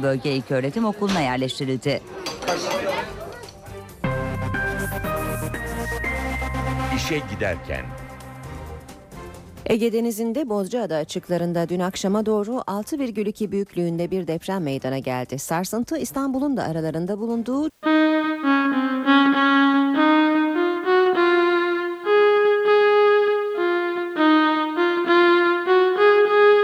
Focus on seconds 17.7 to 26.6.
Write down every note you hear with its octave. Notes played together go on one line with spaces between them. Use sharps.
D#4
C#4
C4
C#4
C#4
D#4
F4
F#4
F4
G#4
G#4
F4
D#4
F4
F4
F#4
G#4
G#4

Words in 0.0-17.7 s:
bölge ilköğretim okuluna yerleştirildi. İşe giderken Ege Denizi'nde Bozcaada açıklarında dün akşama doğru 6,2 büyüklüğünde bir deprem meydana geldi. Sarsıntı İstanbul'un da aralarında bulunduğu